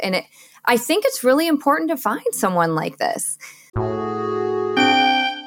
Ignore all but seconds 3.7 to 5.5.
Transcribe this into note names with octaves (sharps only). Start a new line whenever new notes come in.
A2 F#4 G#4
C4 D4 G5 D7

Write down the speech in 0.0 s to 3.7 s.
And it, I think it's really important to find someone like this.